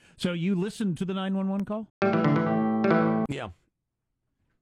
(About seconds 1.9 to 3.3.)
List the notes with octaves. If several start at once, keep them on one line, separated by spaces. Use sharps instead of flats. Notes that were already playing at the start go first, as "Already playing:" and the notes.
A2 G3 A3 G4
E3
D3
E3
A2 A3 G4
G3
A2 E3 A3 G4